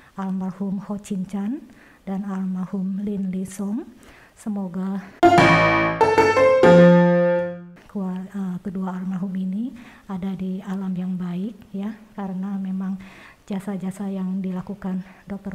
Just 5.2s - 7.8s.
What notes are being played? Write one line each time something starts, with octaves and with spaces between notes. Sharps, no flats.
F4
A1
A4
A4
C5
F3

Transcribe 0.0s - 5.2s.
almarhum Ho Chin Chan dan almarhum Lin Li Song semoga